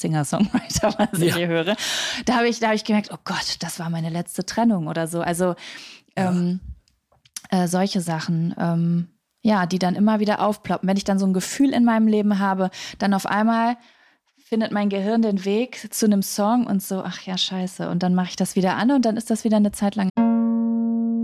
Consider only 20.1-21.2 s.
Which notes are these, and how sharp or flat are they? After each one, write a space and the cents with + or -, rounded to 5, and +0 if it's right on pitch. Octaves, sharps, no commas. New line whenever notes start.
A#3 -25 C#5 +30